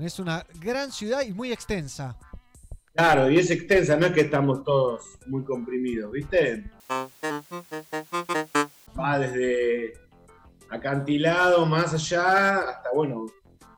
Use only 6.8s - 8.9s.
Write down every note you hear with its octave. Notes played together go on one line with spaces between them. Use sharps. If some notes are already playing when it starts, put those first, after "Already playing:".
C3
D#3
D3
F3
D#3
D#3
F3
F3
D#3
D3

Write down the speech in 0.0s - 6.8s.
Es una gran ciudad y muy extensa. Claro, y es extensa, no es que estamos todos muy comprimidos, ¿viste?